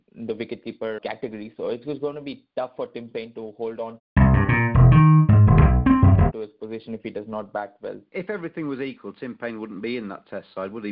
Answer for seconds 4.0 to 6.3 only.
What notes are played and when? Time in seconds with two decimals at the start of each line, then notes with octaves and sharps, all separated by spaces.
4.16 C2
4.33 G2
4.49 A#2
4.74 E1
4.91 D#3
5.29 G#2
5.47 D#1
5.61 B1
5.86 C4
6.02 F#2
6.18 D#1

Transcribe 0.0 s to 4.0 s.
the wicketkeeper category so it's going to be tough for Tim Paine to hold on